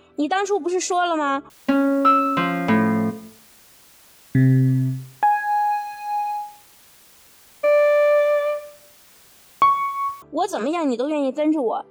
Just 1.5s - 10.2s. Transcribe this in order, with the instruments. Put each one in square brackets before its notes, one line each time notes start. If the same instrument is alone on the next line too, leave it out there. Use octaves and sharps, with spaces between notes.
[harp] C#4
E6
F3
A2
[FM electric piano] C3
G#5
[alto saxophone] D5
[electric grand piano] C#6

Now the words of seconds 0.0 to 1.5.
你当初不是说了吗？